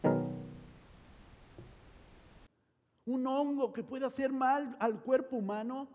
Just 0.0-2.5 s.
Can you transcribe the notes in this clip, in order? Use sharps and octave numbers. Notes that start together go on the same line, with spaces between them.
B2 D#3 F#3 G#3 B3 A#4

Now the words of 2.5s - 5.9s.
Un hongo que pueda hacer mal al cuerpo humano,